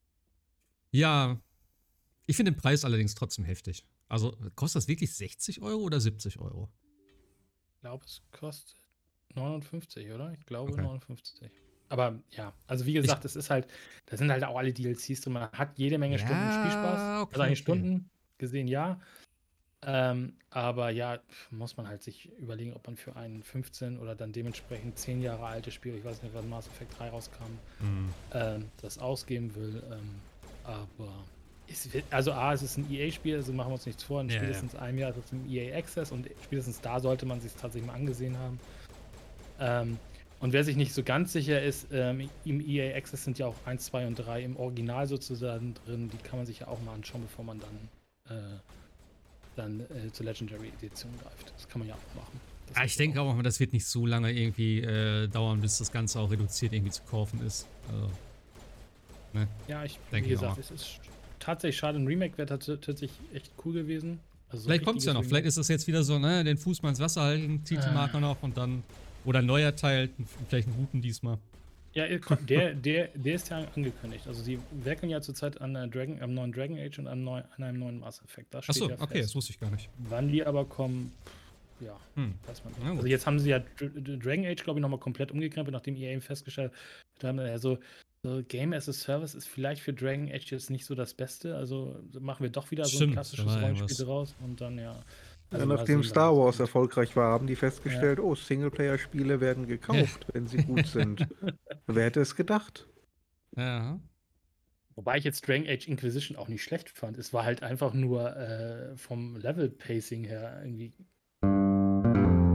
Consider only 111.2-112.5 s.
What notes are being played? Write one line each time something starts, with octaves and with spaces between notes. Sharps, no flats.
G2
A#2
G2
F2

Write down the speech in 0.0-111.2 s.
Ja, ich finde den Preis allerdings trotzdem heftig. Also kostet das wirklich 60 Euro oder 70 Euro? Ich glaube, es kostet 59, oder? Ich glaube Okay. 59. Aber ja, also wie gesagt, es ist halt, da sind halt auch alle DLCs drin. Man hat jede Menge Stunden Ja, Spielspaß. okay, also eigentlich. Stunden gesehen, ja. Ähm, aber ja, muss man halt sich überlegen, ob man für ein 15 oder dann dementsprechend 10 Jahre altes Spiel, ich weiß nicht, wann Mass Effect 3 rauskam, Mhm. ähm, das ausgeben will. Ähm, aber es wird, also A, es ist ein EA-Spiel, also machen wir uns nichts vor. In Ja, spätestens einem Jahr ist es im EA Access und spätestens da sollte man sich tatsächlich mal angesehen haben. Ähm, und wer sich nicht so ganz sicher ist, ähm, im EA Access sind ja auch 1, 2 und 3 im Original sozusagen drin. Die kann man sich ja auch mal anschauen, bevor man dann, äh, dann äh, zur Legendary Edition greift. Das kann man ja auch machen. Ja, ist ich denke auch. das wird nicht so lange irgendwie äh, dauern, bis das Ganze auch reduziert irgendwie zu kaufen ist. Also, Ja, ich, Denke wie gesagt, auch. es ist tatsächlich schade. Ein Remake wäre tats- tatsächlich echt cool gewesen. Also so vielleicht kommt es ja noch. richtiges Vielleicht ist das jetzt wieder so, ne, den Fuß mal ins Wasser halten, Titelmarker noch und dann. Oder ein neuer Teil, vielleicht einen guten diesmal. Ja, der, der, der ist ja angekündigt. Also sie werkeln ja zurzeit an Dragon, am neuen Dragon Age und an, neu, an einem neuen Mass Effect. Das Achso, ja okay, fest. das wusste ich gar nicht. Wann die aber kommen, ja, Hm. weiß man nicht. Also jetzt haben sie ja Dr- Dr- Dragon Age, glaube ich, nochmal komplett umgekrempelt, nachdem EA festgestellt haben, also so Game as a Service ist vielleicht für Dragon Age jetzt nicht so das Beste. Also machen wir doch wieder so Stimmt, ein klassisches Rollenspiel draus und dann ja. Ja, also mal nachdem sehen, Star Wars erfolgreich war, haben die festgestellt, oh, Singleplayer-Spiele werden gekauft, wenn sie gut sind. Wer hätte es gedacht? Ja. Wobei ich jetzt Dragon Age Inquisition auch nicht schlecht fand. Es war halt einfach nur äh, vom Level-Pacing her irgendwie